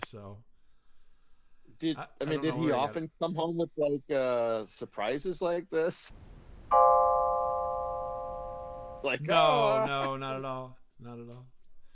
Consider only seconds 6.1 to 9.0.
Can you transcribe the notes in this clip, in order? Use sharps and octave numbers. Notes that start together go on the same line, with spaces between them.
C5 D5 F5 G#5 C6 D6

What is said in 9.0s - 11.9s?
Like no, "Oh, no, not at all, not at all.